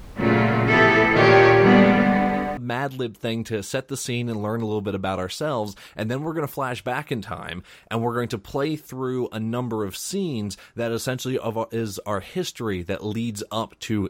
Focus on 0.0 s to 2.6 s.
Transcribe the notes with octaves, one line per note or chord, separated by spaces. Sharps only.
A#2 C#3 F#3 A3 F4
A2 E3 B3 E4 G4 A4
A#2 D#3 D4 F4 G4 C#5
D3 G3 G#3 A#3 B3 D4
D3 B3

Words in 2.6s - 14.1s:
Mad Lib thing to set the scene and learn a little bit about ourselves. And then we're going to flash back in time and we're going to play through a number of scenes that essentially of our, is our history that leads up to